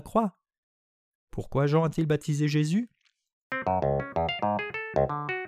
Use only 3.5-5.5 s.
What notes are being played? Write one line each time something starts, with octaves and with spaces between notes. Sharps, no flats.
C4
F#2
C#2
C#4
E2
F5
G#2
G#4
A4
C#2
D3
F#4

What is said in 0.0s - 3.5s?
croix? Pourquoi Jean a-t-il baptisé Jésus?